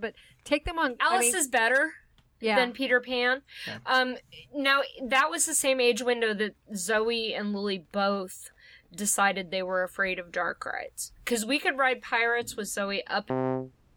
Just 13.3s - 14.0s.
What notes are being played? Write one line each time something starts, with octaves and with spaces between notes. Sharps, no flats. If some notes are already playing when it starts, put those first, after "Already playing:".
Already playing: C3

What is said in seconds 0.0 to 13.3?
But take them on. I Alice mean, is better yeah, than Peter Pan. Um, now that was the same age window that Zoe and Lily both decided they were afraid of dark rides because we could ride pirates with Zoe up